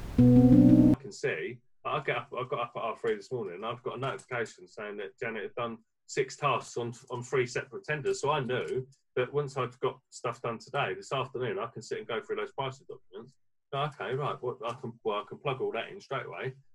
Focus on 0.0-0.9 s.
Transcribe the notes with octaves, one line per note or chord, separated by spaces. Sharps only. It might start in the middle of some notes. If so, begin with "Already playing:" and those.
B2 B3
C4
F#3 A#3 D4
D#4